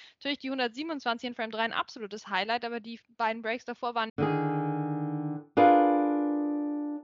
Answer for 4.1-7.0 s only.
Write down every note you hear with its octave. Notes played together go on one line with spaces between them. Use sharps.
D3 D#3 G#4
D4 F4 G#4 A#4 B4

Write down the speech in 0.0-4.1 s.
Natürlich die 127 in Frame 3 ein absolutes Highlight, aber die beiden Breaks davor waren